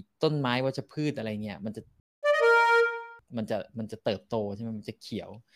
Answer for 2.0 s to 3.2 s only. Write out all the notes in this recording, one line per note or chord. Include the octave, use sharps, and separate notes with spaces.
D5
D#5
A#4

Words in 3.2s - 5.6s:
มันจะมันจะเติบโตใช่ไหมมันจะเขียว